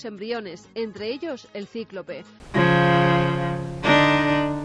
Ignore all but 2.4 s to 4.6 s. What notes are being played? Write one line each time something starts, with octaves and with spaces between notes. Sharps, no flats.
C#3 F3
D3 D4 D#4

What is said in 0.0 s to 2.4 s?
embriones, entre ellos el cíclope.